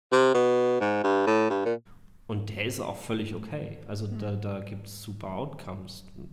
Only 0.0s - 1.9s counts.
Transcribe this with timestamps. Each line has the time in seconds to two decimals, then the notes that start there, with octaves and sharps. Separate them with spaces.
0.12 C3
0.34 B2
0.81 G#2
1.04 G2
1.27 A2
1.50 G2
1.65 A#2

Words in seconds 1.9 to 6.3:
Und der ist auch völlig okay. Also mhm. da, da gibt es super Outcomes.